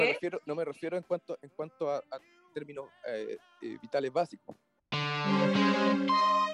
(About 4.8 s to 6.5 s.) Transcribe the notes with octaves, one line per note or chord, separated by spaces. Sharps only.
D3
G3 C#4 C5
G#3
D#5 C6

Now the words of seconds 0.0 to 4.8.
qué? refiero, no me refiero en cuanto, en cuanto a, a términos eh, eh, vitales básicos.